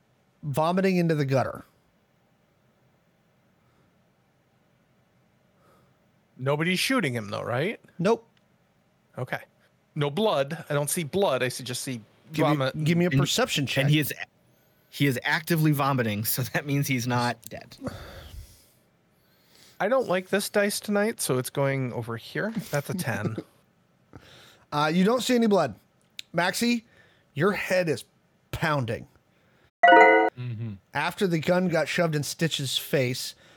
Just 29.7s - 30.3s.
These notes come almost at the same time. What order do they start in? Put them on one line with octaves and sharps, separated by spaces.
F5 C5 E4 A4 F#5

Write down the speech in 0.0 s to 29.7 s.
vomiting into the gutter. Nobody's shooting him though, right? Nope. Okay. No blood. I don't see blood. I see just see Give vomit. me, give me a And- perception check. And he is he is actively vomiting, so that means he's not dead. I don't like this dice tonight, so it's going over here. That's a ten. uh, you don't see any blood. Maxi, your head is pounding.